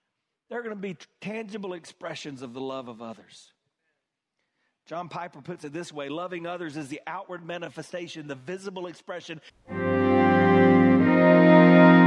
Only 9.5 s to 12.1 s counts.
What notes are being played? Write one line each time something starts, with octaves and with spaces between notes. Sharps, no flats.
G2 F3 C4 G4
F3 C4 D#4 A#4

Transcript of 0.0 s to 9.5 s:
there are going to be tangible expressions of the love of others. John Piper puts it this way loving others is the outward manifestation, the visible expression,